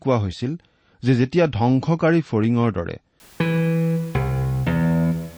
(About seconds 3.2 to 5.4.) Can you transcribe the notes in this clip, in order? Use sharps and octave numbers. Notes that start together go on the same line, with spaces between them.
E3
C2
E2